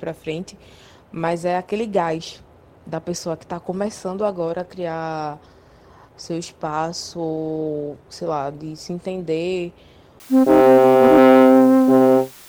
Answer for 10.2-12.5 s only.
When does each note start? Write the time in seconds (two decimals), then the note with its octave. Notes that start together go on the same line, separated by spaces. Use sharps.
10.31 C4
10.47 C3 D#4
10.65 C4
10.82 C4
11.00 B3
11.10 D#4
11.18 C4
11.88 C3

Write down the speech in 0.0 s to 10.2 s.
pra frente, mas é aquele gás da pessoa que está começando agora a criar seu espaço, sei lá, de se entender